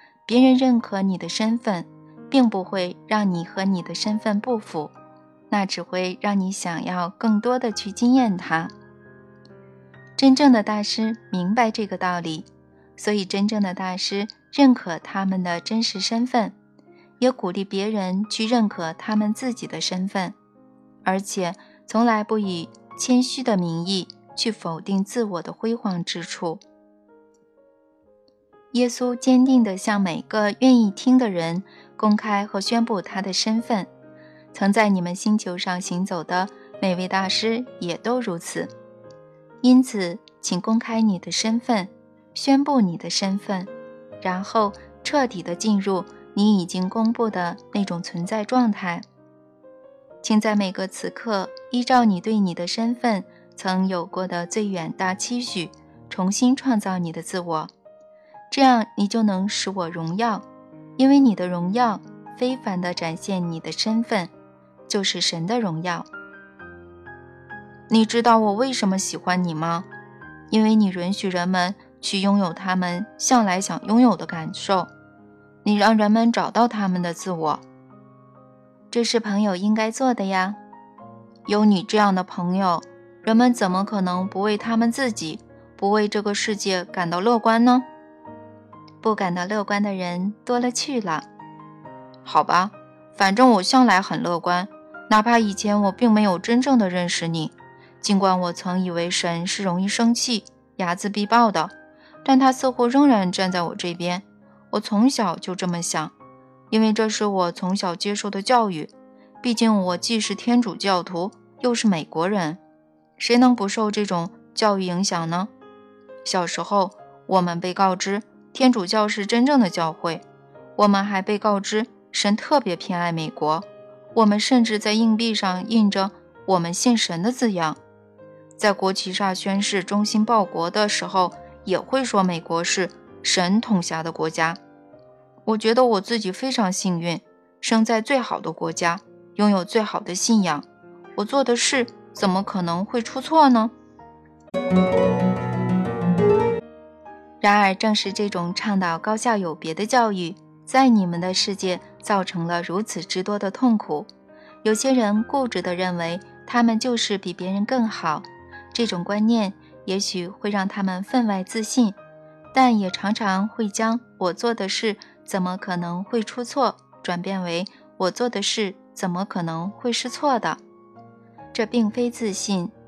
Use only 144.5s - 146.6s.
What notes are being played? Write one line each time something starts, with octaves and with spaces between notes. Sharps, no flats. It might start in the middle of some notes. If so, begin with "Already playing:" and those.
B3 C#5
F#3
C#5
B2
A#4
B4
B2
F#3
B2
E4
F#3
A#2
F3
A#2 G#4
A4
A#2
A#4